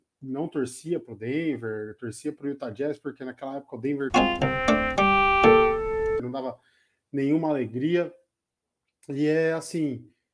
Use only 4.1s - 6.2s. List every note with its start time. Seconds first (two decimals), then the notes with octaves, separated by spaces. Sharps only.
4.14 G#3 C4 F4 F#4
4.42 C2 C4
4.68 A3 D4 A4
4.98 G3 G4
5.44 A#2 A4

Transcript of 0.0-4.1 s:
não torcia para o Denver, torcia para o Utah Jazz, porque naquela época o Denver